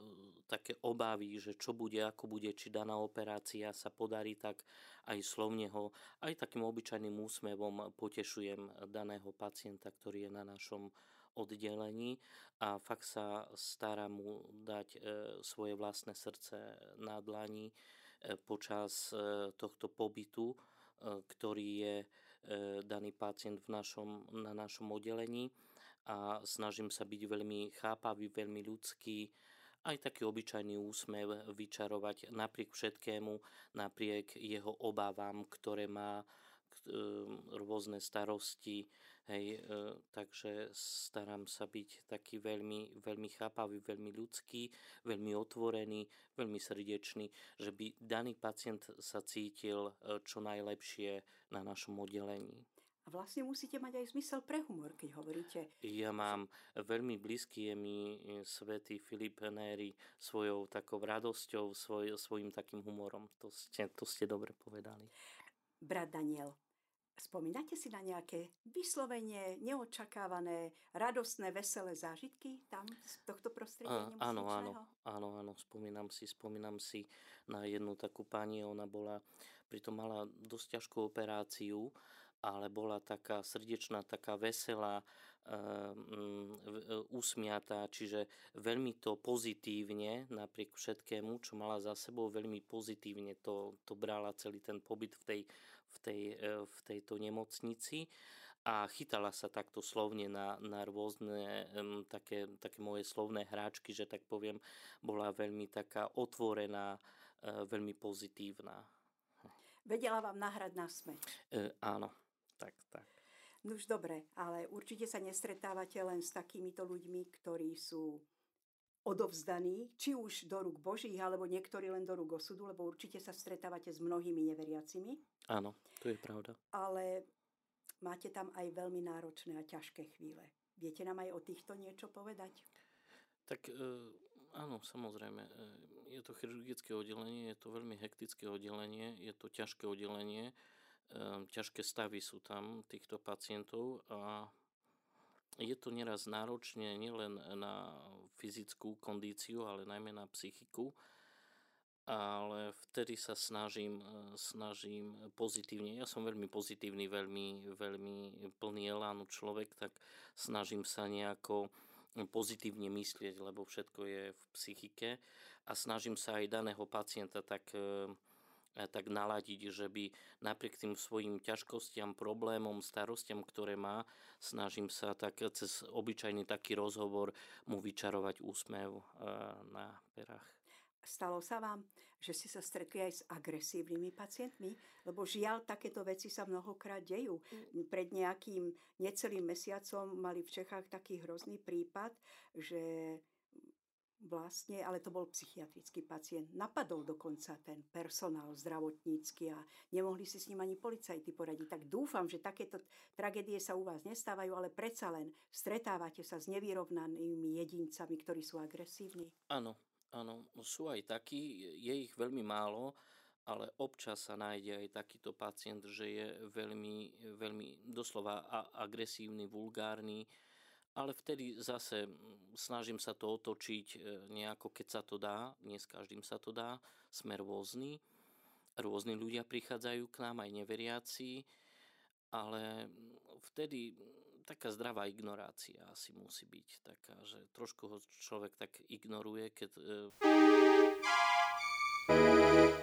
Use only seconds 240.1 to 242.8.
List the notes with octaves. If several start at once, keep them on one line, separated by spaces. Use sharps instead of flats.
D#4 G4 G#4
F5 G#5 B5 C6 D6
D6 C#7
D#2 E4 G#4 B4 D#5 D7